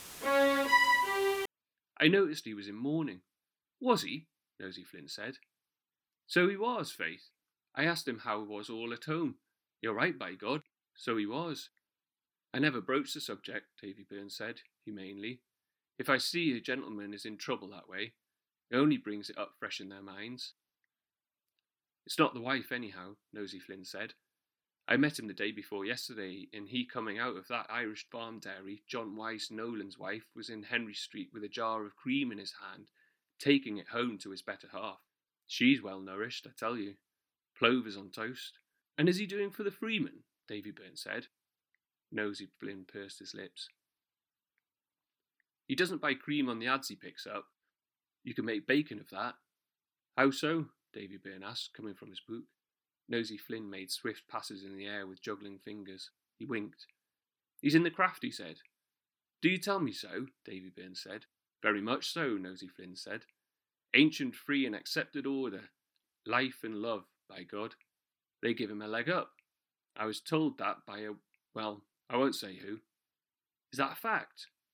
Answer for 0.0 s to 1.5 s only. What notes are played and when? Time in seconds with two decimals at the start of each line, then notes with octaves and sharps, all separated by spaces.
0.24 C#4
0.68 B5
1.03 G4